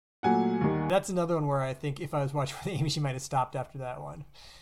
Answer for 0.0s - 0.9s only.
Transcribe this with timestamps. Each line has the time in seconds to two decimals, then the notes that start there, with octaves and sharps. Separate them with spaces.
0.23 A#2 F#3 A3 F#5 G#5
0.61 D#2 D#3 G3